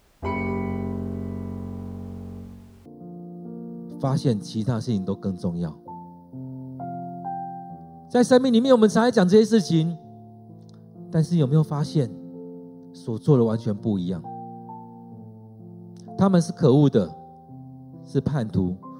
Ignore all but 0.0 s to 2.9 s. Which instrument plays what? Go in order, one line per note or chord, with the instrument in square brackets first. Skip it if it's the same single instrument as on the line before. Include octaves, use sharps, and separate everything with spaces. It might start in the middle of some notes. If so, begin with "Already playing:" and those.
[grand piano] F#1 G4 B5 C#7